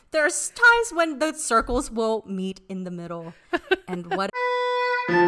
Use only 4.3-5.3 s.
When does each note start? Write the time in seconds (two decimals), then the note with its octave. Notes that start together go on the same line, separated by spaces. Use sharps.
4.35 B4
5.08 F3 A5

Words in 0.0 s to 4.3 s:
there's times when the circles will meet in the middle. and what